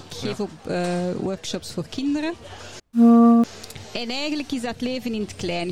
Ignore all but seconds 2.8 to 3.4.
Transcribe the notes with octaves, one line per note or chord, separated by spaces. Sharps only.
A#3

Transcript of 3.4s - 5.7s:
En eigenlijk is dat leven in het klein.